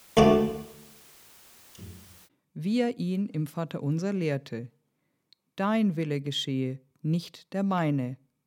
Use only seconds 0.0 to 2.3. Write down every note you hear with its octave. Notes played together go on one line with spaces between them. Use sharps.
D2 A3 F#4 A5 D6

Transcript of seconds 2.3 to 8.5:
wie er ihn im Vaterunser lehrte. Dein Wille geschehe, nicht der meine,